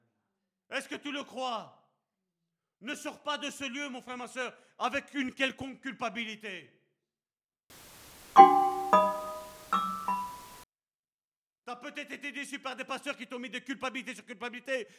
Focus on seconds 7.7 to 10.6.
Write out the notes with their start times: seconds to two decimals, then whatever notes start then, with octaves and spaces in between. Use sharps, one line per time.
8.36 D4 F#4 G5 C6 D6
8.93 D#5 B5 D#6
9.73 D6 E6
10.08 B5